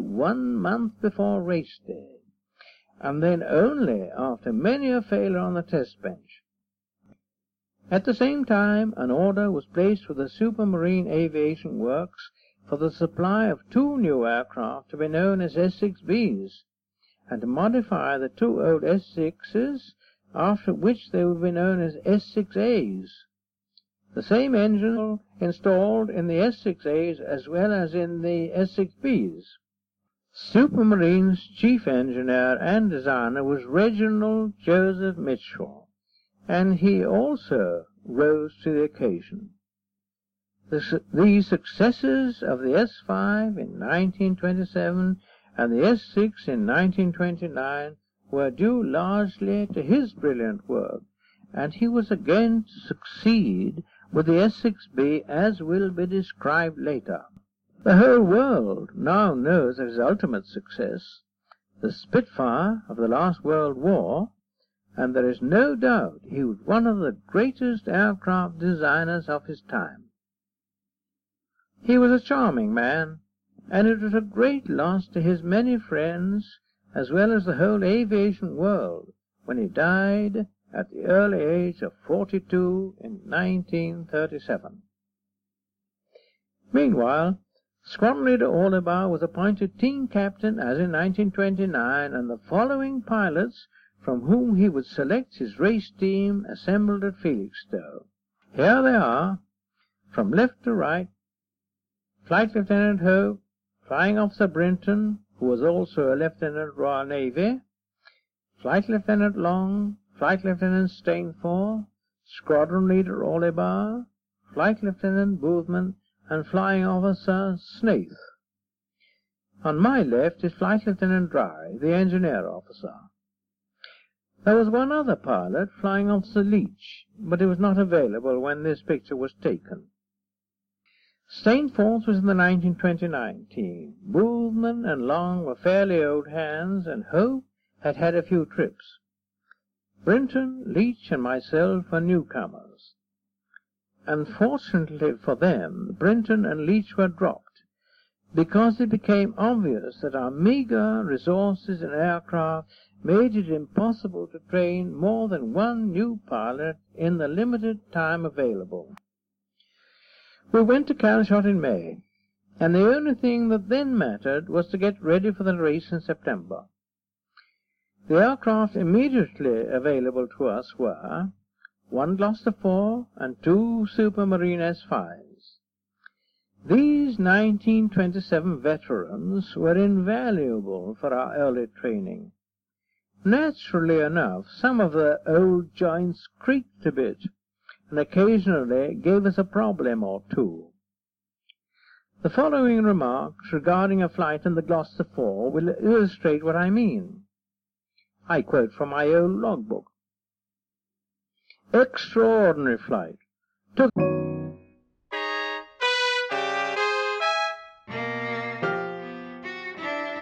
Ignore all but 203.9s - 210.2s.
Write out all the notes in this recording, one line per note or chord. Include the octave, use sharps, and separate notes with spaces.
F#2 D#3 B3 C#5 C#6 D#7
D#4 G#4 C#5 A#5
B4
C#3 G3 G4
G#4 C5
E5 G#5
B2 A#3
F3 G4 F6
B3
F#4
D4 E4